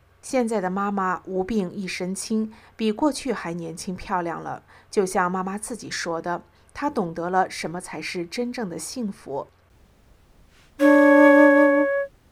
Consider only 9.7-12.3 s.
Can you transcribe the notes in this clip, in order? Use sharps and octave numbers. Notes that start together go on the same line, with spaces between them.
D4 C#5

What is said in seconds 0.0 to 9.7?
现在的妈妈无病一身轻，比过去还年轻漂亮了。就像妈妈自己说的，她懂得了什么才是真正的幸福。